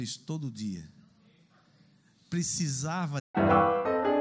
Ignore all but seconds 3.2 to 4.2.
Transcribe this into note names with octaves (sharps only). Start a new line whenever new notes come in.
E1 E2 G2 E3 E5 F#5
B4 F5 G5 C#6 D6 E6
C4 A4 D#5
D4 G#4